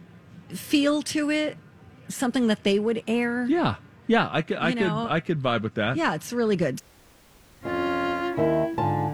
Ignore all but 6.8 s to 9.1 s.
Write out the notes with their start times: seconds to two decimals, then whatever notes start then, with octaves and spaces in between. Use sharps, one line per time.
7.65 F2 C#4 F4
8.37 D#2 D#3 E4 E5
8.78 G#2 D3 F4 A5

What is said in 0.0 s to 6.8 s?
feel to it, something that they would air. Yeah, yeah, I could, I could, know, I could vibe with that. Yeah, it's really good.